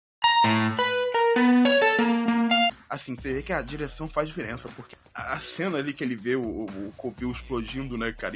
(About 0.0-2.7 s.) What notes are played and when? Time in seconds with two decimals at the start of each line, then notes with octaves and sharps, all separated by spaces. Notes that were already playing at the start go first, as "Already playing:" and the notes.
0.24 A#5
0.44 A2
0.79 B4
1.14 A#4
1.36 B3
1.65 C#5
1.82 A4
1.99 A#3
2.28 A#3
2.51 F5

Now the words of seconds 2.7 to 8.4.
assim, você vê que a direção faz diferença, porque a cena ali que ele vê o, o, o explodindo, né, cara?